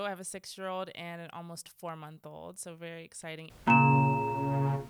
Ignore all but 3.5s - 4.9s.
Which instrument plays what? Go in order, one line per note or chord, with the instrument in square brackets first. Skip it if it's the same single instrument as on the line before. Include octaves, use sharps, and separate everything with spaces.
[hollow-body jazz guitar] A#2 [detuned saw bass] C#3 [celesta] A#5 E7